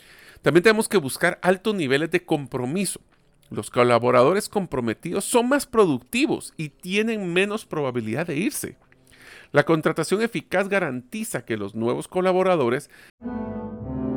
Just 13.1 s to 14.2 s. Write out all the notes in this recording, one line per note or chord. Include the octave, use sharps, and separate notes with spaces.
G#1 G2 A3 B3
D2 C3